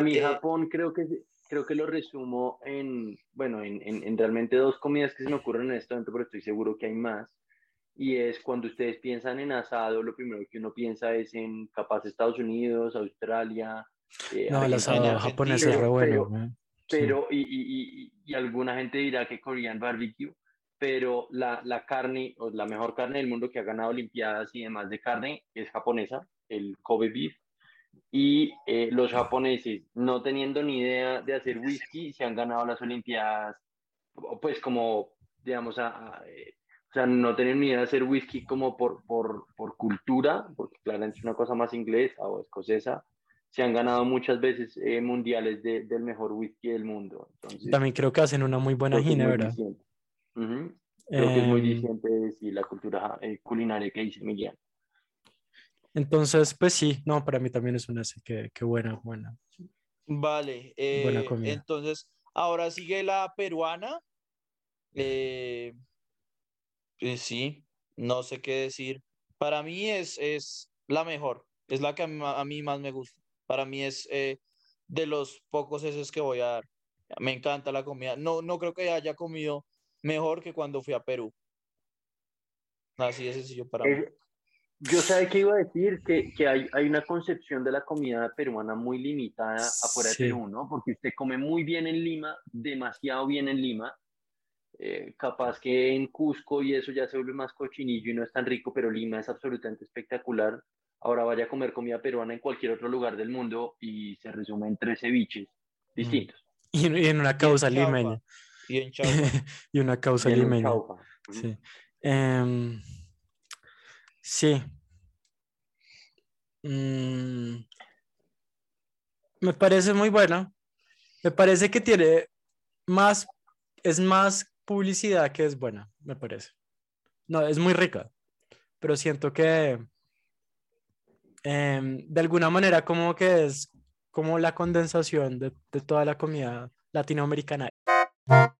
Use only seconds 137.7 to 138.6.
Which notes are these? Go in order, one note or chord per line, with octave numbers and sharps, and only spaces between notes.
F4 C5 D#5 F#5
C3 A#3 F4 A#4 F5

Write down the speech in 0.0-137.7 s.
mí, eh, Japón creo que, creo que lo resumo en, bueno, en, en, en realmente dos comidas que se me ocurren en este momento, pero estoy seguro que hay más. Y es cuando ustedes piensan en asado, lo primero que uno piensa es en capaz Estados Unidos, Australia. eh, No, el asado japonés es re pero- bueno. pero- güey. Sí. pero y, y, y, y alguna gente dirá que Korean barbecue, pero la, la carne, o la mejor carne del mundo que ha ganado Olimpiadas y demás de carne es japonesa, el Kobe beef. Y eh, los japoneses, no teniendo ni idea de hacer whisky, se han ganado las Olimpiadas, pues como, digamos, a, a, eh, o sea, no tenían ni idea de hacer whisky como por, por, por cultura, porque claramente es una cosa más inglesa o escocesa, se han ganado muchas veces eh, mundiales de- del mejor whisky del mundo. Entonces, También creo que hacen una muy buena que es diciente. Ujú. Creo que es muy Em, diciente de sí, la cultura eh, culinaria que dice Miguel. Entonces, pues sí, no, para mí también es una S, que, que buena, buena. Vale, Buena eh, comida. entonces ahora sigue la peruana. Eh, eh, sí, no sé qué decir. Para mí es, es la mejor, es la que a mí, a mí más me gusta. Para mí es eh, de los pocos esos que voy a dar. Me encanta la comida. No, no creo que haya comido mejor que cuando fui a Perú. Así de sencillo para mí. Es- Yo sé que iba a decir que, que hay, hay, una concepción de la comida peruana muy limitada afuera de Perú, ¿no? Porque usted come muy bien en Lima, demasiado bien en Lima. Eh, capaz que en Cusco y eso ya se vuelve más cochinillo y no es tan rico, pero Lima es absolutamente espectacular. Ahora vaya a comer comida peruana en cualquier otro lugar del mundo y se resume en tres ceviches distintos. Y, en una causa limeña. Y en y una causa limeña. Sí. Em, Sí. Mm, me parece muy buena. Me parece que tiene más, es más publicidad que es buena, me parece. No, es muy rica, pero siento que em, de alguna manera como que es como la condensación de, toda la comida latinoamericana